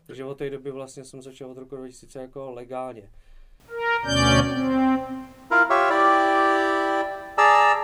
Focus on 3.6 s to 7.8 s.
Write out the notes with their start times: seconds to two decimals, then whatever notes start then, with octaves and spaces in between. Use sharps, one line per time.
3.70 A#4
4.05 D2 B2 C#4 D5 G6
4.50 C4
5.51 E4 F4 A#4
5.70 F4 G4 C#5 E5
5.90 E4 G4 D5
7.38 G#4 D5 A5 A#5 E6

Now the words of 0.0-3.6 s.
Takže od té doby vlastně jsem začal od roku 2000 jako legálně.